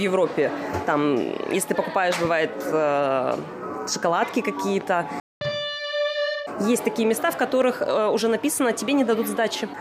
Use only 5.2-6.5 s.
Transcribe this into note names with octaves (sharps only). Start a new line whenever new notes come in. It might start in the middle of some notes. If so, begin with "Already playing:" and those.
D5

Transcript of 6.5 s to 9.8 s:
Есть такие места, в которых э, уже написано, тебе не дадут сдачи.